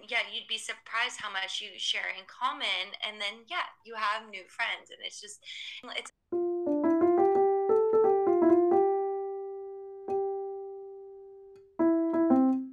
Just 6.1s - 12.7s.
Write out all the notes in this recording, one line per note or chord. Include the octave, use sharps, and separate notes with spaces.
F4
D4
E4
F4
G4
G4
A4
A4
G4
F4
E4
F4
G4
G4
E4
E4
C4